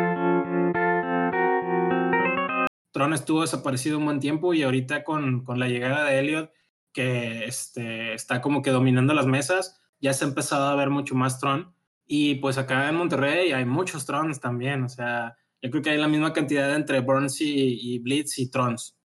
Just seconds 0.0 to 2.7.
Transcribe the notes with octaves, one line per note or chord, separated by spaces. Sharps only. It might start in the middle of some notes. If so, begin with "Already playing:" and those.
Already playing: F3 F4 A4
C#4
F3
F3 F4 A4
C4
C4 F#4 A#4
F3
C4
A#4
F#3
C5
C#5
C4 C5 D#5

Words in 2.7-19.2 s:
Tron estuvo desaparecido un buen tiempo y ahorita con, con la llegada de Elliot, que este, está como que dominando las mesas, ya se ha empezado a ver mucho más Tron. Y pues acá en Monterrey hay muchos Trons también, o sea, yo creo que hay la misma cantidad entre Burns y, Blitz y Trons.